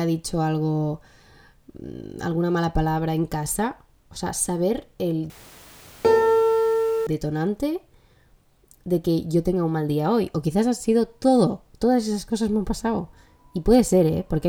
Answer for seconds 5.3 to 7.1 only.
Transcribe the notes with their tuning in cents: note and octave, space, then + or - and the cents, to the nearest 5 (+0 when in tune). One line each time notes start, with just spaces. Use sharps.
A4 +35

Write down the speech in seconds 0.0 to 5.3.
ha dicho algo, mm, alguna mala palabra en casa. O sea, saber el